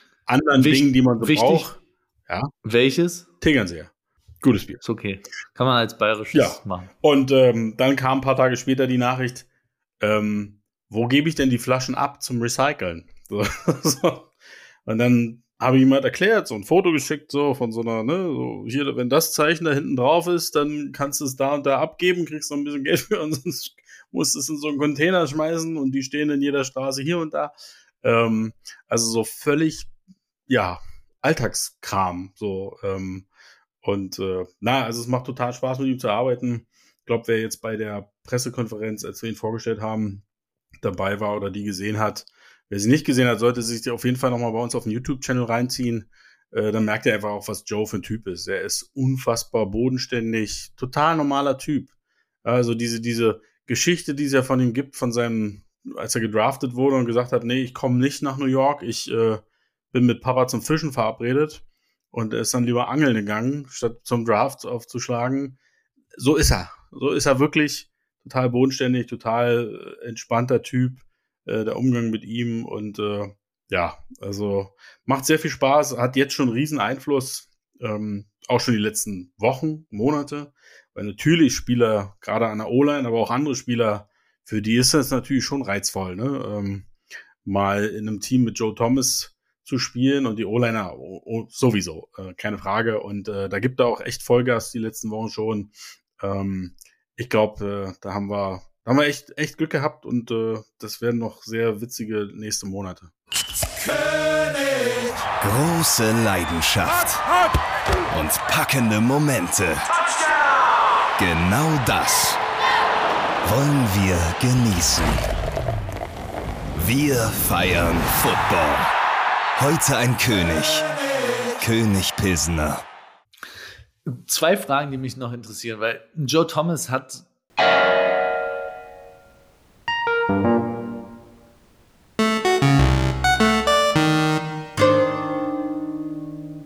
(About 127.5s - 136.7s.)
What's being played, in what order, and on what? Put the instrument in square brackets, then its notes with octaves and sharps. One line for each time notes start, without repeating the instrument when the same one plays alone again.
[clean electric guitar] A#4 C#5 D#5 E5 F#5 G#5
[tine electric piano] A#5
A#4
G2
A#2
[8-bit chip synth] A3
F#4
C#3
C2
F#5
A3
D5
D#3
[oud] D#3 D4 C5